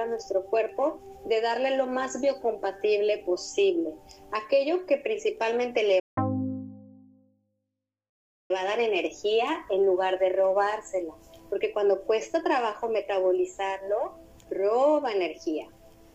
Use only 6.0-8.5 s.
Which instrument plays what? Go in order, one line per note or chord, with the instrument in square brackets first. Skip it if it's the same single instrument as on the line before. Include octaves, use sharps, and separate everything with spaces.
[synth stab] G#2 C4